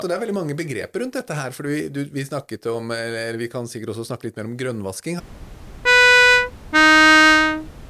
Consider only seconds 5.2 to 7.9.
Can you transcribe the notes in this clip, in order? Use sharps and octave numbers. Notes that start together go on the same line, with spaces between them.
B4
D#4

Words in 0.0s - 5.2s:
Og det er veldig mange begreper rundt dette her. For vi, du, vi snakket om, eller vi kan sikkert også snakke litt mer om grønnvasking.